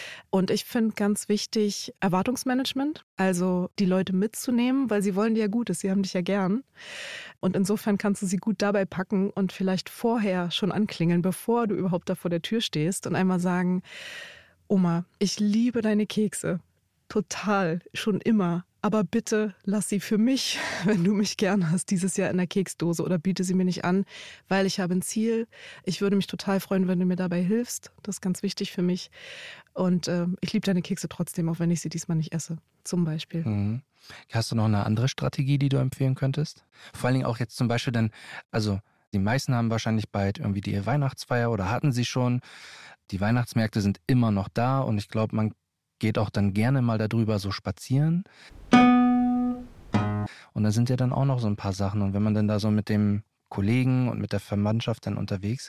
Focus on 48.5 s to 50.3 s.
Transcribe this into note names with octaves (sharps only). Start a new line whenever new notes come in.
B3
G#2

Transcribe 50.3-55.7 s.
Und da sind ja dann auch noch so ein paar Sachen. Und wenn man dann da so mit dem Kollegen und mit der Verwandtschaft dann unterwegs